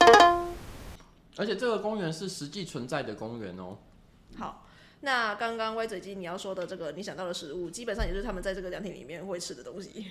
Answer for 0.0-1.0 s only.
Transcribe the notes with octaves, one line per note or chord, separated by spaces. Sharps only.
F4
A#3
G#4
F4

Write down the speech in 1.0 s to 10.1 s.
而且这个公园是实际存在的公园哦。好，那刚刚歪嘴鸡你要说的这个，你想到的食物，基本上也是他们在这个凉亭里面会吃的东西。